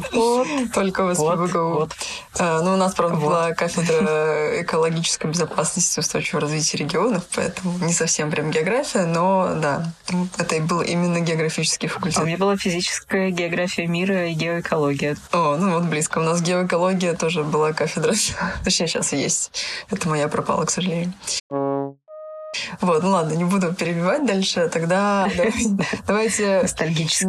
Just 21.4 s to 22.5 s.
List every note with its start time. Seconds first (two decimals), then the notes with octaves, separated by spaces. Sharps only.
21.52 C#3 C#5
22.10 D#5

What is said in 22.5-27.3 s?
Вот, ну ладно, не буду перебивать дальше, тогда давайте... Ностальгические.